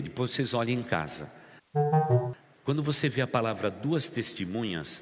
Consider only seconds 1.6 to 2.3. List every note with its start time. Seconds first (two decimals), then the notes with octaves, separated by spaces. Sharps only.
1.75 D3
1.92 D#3
2.10 B2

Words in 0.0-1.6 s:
Depois vocês olhem em casa.